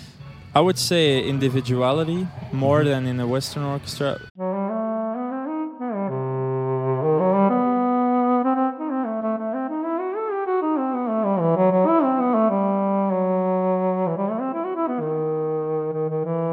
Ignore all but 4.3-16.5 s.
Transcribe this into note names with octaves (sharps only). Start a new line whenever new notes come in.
F#3
G3
A3
B3
C4
D#4
B3
G3
C3
D#3
F#3
G3
B3
C4
C4
D#4
C4
A3
A3
A3
C4
D#4
E4
F#4
A4
G4
F#4
D#4
C4
B3
A3
G3
E3
F#3
F#3
E4
C4
B3
A3
G3
F#3
E3
G3
A3
C4
E4
F#4
E4
B3
D#3
D#3
D#3
E3